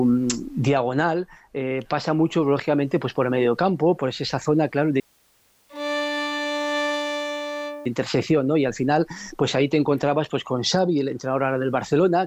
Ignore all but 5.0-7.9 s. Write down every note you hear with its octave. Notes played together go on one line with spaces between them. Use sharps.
D4 D5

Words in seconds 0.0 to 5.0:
mm, diagonal eh, pasa mucho, lógicamente, pues por el medio campo, por esa zona, claro, de